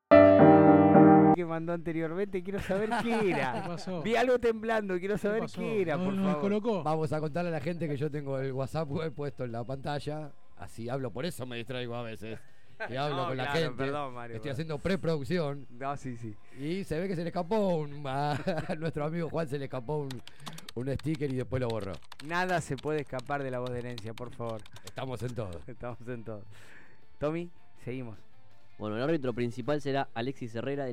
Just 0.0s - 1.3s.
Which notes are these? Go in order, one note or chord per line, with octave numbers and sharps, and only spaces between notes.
G2 D5 E5
D#3 G3
G2
D#3 G3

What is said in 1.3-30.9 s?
que mandó anteriormente, quiero saber qué era. ¿Qué pasó? Vi algo temblando, quiero saber pasó? qué era, ¿No- por no favor. descolocó? Vamos a contarle a la gente que yo tengo el WhatsApp web puesto en la pantalla. Así hablo, por eso me distraigo a veces. Que hablo No, con la claro, gente. perdón, Mario, Estoy haciendo preproducción. No, sí, sí. Y se ve que se le escapó un. A nuestro amigo Juan se le escapó un, un sticker y después lo borró. Nada se puede escapar de la voz de herencia, por favor. Estamos en todo. Estamos en todo. Tommy, seguimos. Bueno, el árbitro principal será Alexis Herrera de